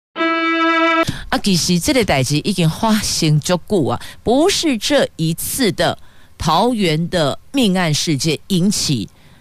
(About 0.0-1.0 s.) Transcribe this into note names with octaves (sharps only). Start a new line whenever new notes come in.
E4